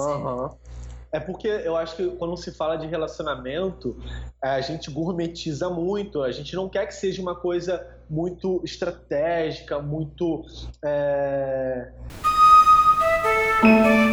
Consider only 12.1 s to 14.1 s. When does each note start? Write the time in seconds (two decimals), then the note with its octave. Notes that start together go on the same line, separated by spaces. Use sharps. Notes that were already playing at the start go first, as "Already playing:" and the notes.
12.24 D#6
13.00 E5
13.24 A4
13.62 A3 D#7
13.84 D5